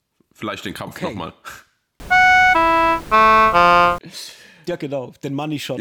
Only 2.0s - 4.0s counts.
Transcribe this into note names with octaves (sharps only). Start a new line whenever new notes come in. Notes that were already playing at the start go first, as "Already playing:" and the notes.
F#5
E4
A3
F3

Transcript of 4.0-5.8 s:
Ja, genau, den Money Shot.